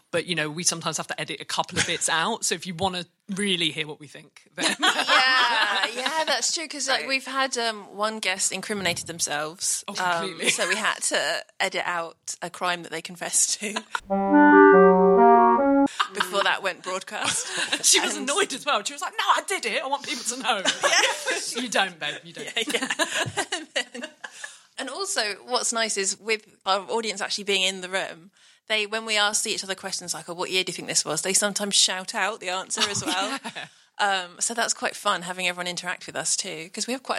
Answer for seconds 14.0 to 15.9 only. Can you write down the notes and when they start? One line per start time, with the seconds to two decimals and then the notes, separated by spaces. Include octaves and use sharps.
14.08 G3
14.30 D4
14.51 G4
14.73 F#3
14.93 G4
15.15 A#3
15.36 F#4
15.57 C#4